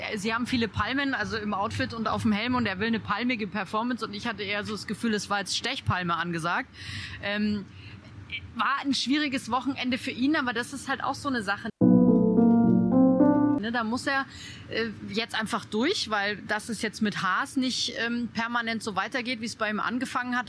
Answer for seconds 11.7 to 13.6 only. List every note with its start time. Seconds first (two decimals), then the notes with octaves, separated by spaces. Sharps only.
11.81 B1 A#2 B3
12.08 A3
12.37 A#3
12.64 B1 A#2
12.92 C4
13.20 D4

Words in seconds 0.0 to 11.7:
sie haben viele Palmen, also im Outfit und auf dem Helm und er will eine palmige Performance und ich hatte eher so das Gefühl, es war jetzt Stechpalme angesagt. Ähm, war ein schwieriges Wochenende für ihn, aber das ist halt auch so eine Sache.